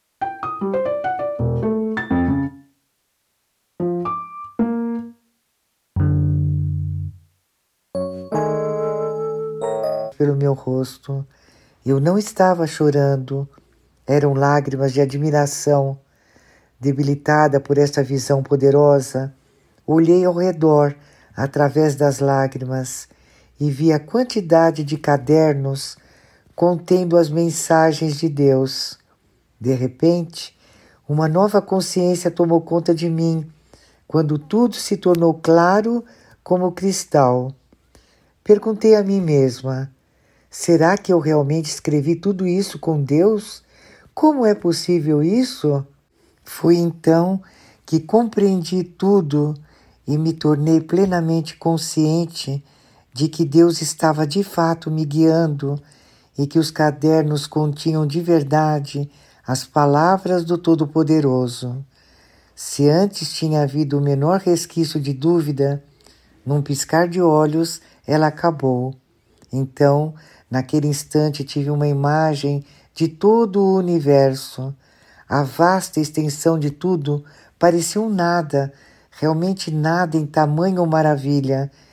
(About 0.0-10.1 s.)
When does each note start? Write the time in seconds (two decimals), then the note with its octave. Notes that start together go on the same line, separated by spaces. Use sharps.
0.21 G5
0.43 D#6
0.61 G3
0.74 C5
0.85 D5
1.04 F#5
1.19 D5
1.39 E1
1.63 A3
1.97 A6
2.10 F2
2.28 C#3
3.80 F3
4.05 D6
4.59 A#3
5.96 F#2 D3
7.95 F#2 C#5
8.32 D#3 G#3 A3 A4 D5 G#5
9.62 A2 A#4 A#5
9.83 D#5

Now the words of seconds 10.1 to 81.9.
pelo meu rosto. Eu não estava chorando, eram lágrimas de admiração. Debilitada por esta visão poderosa, olhei ao redor através das lágrimas e vi a quantidade de cadernos contendo as mensagens de Deus. De repente, uma nova consciência tomou conta de mim, quando tudo se tornou claro como cristal. Perguntei a mim mesma: será que eu realmente escrevi tudo isso com Deus? Como é possível isso? Foi então que compreendi tudo e me tornei plenamente consciente de que Deus estava de fato me guiando e que os cadernos continham de verdade as palavras do Todo-Poderoso. Se antes tinha havido o menor resquício de dúvida, num piscar de olhos, ela acabou. Então, naquele instante, tive uma imagem de todo o universo. A vasta extensão de tudo parecia um nada, realmente nada em tamanho ou maravilha,